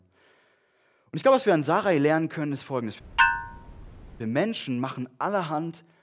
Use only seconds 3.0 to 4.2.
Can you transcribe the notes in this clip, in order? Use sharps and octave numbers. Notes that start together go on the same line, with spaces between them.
A#5 C6 F#6 G6 A6 E7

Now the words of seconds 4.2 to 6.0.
Wir Menschen machen allerhand